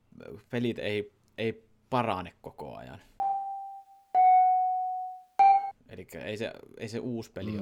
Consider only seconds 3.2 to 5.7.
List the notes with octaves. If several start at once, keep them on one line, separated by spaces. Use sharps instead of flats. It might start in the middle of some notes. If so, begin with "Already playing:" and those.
Already playing: G5
F#5
G5